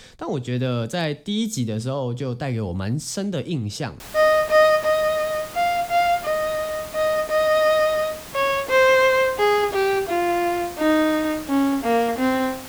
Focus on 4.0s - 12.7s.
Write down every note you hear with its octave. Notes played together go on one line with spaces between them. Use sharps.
D#5
D#5
D#5
F5
F5
D#5
D#5
D#5
C#5
C5
G#4
G4
F4
D#4
C#4
A#3
C4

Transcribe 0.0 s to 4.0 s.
但我觉得在第一集的时候就带给我蛮深的印象。